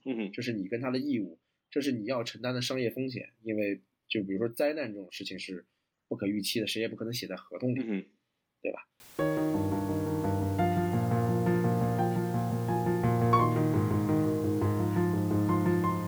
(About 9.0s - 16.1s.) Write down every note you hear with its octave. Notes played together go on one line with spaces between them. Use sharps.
D#3 C#5
D#3
G2
G2
D#3
D#3
G2
G2
F3 F5
F3
A#2
A#2
F3
F3
A#2
A#2
F3 G5
F3
A#2
A#2
F3 G#5
F3
A#2
A#2
C#6
D#3 C6
D#3
G#2
G#2
D#3
D#3
G#2
G#2
F3
F3
G#2
G#2
F3 C6
F3
C6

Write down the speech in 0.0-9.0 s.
嗯，这是你跟他的义务，这是你要承担的商业风险。因为就比如说灾难这种事情是不可预期的，谁也不可能写在合同里，对吧？